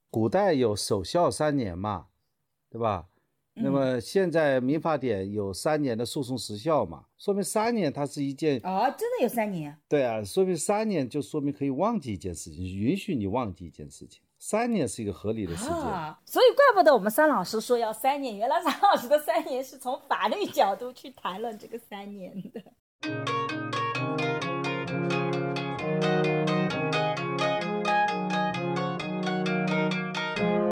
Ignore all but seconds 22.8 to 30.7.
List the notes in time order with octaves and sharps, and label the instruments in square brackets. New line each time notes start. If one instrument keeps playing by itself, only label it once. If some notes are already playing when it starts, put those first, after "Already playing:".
[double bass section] A#2 C#3 [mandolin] D#4
[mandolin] A#4 C#5
[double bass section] A#2 C#3 [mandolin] D#4
[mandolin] A#4 C#5
[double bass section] C3 D#3 [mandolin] C#4
[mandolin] F4 A#4
[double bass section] C#3 F3 [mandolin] C#4
[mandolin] F4 A#4
[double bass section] C#3 F3 [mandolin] A#3
[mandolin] C#4 G#4
A#3
C#4 G#4
[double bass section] D#3 F#3 [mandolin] F4
[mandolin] C5 D#5 F#5
F4
C5 D#5 F#5
[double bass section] C3 D#3 [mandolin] C#4
[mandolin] G#4 D#5 F#5
[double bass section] C#3 F3 [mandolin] C#4
[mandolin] G#4 D#5 F#5
[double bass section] F3 G#3 [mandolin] G#4
[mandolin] D#5 G#5
[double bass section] D#3 F#3 [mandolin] G#4
[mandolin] D#5 G#5
[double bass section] C#3 F3 [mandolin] G#4
[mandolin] C#5 F#5
[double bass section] D#3 F#3 [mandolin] G#4
[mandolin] C#5 F#5
A#3
D#4 A#4
A#3
D#4 A#4
[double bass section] F3 G#3 [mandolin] G#4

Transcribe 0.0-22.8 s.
古代有守孝三年嘛，对吧？那么现在民法典有三年的诉讼时效嘛，说明三年它是一件哦，真的有三年，对啊，说明三年就说明可以忘记一件事情，允许你忘记一件事情，三年是一个合理的时间。啊，所以怪不得我们三老师说要三年，原来三老师的三年是从法律角度去谈论这个三年的。